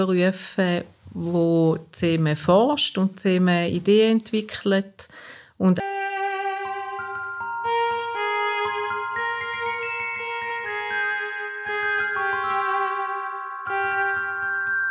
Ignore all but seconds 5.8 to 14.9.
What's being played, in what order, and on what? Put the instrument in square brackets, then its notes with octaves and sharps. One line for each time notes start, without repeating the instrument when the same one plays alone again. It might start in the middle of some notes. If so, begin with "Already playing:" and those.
Already playing: [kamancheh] G4
[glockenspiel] C6
F6
F6
A#5
[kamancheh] A#4 [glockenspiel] A#5
[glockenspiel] A#5
[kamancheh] G#4
[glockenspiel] C6
F6
[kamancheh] A#4 [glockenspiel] A#6
[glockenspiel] C7
C7
C#7
E7
C#7
[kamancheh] A#4 [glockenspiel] C7
[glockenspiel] A#6
A#6
[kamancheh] G#4 [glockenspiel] G#6
[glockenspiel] G6
[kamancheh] G#4 [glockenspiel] G#6
[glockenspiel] G6
F6
[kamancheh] G4 [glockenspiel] C#6
[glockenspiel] C6
E6
C#6
[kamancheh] G4 [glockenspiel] F6
[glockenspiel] F6
G6
F6
G6
G6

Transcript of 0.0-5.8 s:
rufen, die zusammen forscht und zusammen Ideen entwickelt und